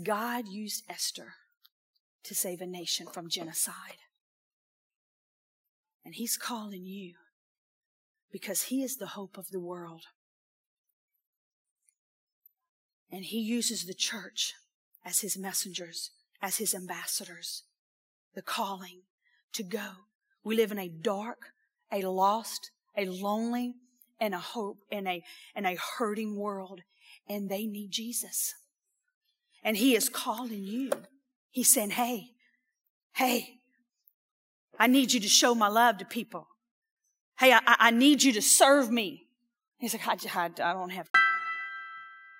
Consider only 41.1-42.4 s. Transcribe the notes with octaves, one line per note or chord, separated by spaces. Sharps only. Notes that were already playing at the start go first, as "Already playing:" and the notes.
E6 G6 B6